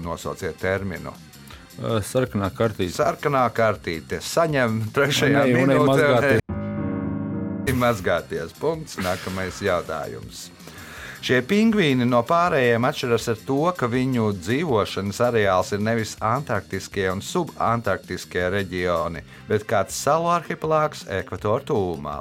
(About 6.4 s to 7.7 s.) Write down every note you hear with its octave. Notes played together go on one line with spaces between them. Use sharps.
G#1
F#2 D#3
G#1
F#2 D#3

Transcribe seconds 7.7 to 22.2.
ej mazgāties. Punkts. Nākamais jautājums. Šie pingvīni no pārējiem atšķiras ar to, ka viņu dzīvošanas areāls ir nevis antarktiskie un subantarktiskie reģioni, bet kāds salu arhipelāgs ekvatora tūmā.